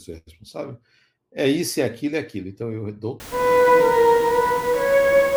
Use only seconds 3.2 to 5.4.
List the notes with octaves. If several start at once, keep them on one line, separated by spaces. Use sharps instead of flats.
B4
A#4
B4
C#5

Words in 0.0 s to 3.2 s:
eu sou irresponsável é isso, é aquilo, é aquilo. Então eu dou